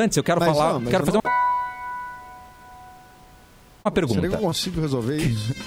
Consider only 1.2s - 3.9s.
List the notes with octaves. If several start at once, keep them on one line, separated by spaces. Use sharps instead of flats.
F#5 B5